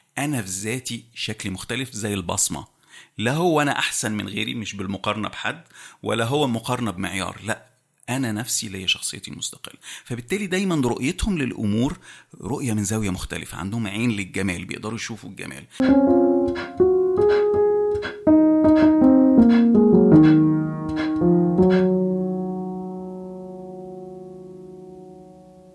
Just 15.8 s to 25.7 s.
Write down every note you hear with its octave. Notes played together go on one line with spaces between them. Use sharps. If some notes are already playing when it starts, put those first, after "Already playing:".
Already playing: C4
C#4
F4
F#4
G#4
G#4
D#4
D#4
D#4
C4
A#3
G#3
F#3
D#3
F3
F#3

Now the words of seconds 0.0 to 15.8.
أنا في ذاتي شكلي مختلف زي البصمة. لا هو أنا أحسن من غيري مش بالمقارنة بحد ولا هو مقارنة بمعيار لا أنا نفسي ليا شخصيتي المستقلة. فبالتالي دايما رؤيتهم للأمور رؤية من زاوية مختلفة عندهم عين للجمال بيقدروا يشوفوا الجمال